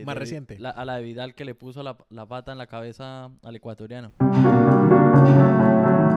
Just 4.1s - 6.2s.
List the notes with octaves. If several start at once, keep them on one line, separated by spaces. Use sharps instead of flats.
C3 G3
C3
A#3 D4 F#4
B2
C3 G3
D#3
A#3 D4 F#4
D3
A2 C#3
F#3 A3
A2
F#3 A3
D#3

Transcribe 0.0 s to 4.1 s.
Más de- reciente. la- a la de Vidal que le puso la, la pata en la cabeza al ecuatoriano.